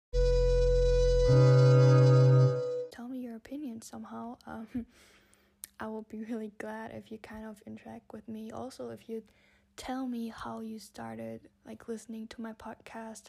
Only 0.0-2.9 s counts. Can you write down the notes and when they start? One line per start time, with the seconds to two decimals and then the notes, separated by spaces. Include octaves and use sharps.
0.13 F1 B4
1.28 C3 C#4 D#4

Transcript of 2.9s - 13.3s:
tell me your opinion somehow. Um, I will be really glad if you kind of interact with me. Also, if you tell me how you started like listening to my podcast,